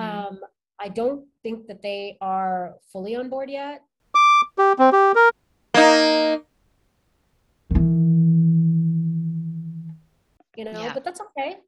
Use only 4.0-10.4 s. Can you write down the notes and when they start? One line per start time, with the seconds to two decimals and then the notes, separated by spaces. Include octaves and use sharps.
4.15 D6
4.58 G4
4.79 C4
4.93 G4
5.15 A#4
5.74 A#3 D#4
7.71 D#3 E3